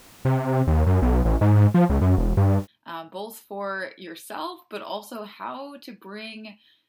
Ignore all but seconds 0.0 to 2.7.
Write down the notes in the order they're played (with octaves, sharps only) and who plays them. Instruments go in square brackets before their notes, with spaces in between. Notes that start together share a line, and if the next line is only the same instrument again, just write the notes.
[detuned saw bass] C3
D#2
F#2
B1
A1
G#2
F3
C#2
F#2
E1
G2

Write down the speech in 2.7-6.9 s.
uh, both for yourself, but also how to bring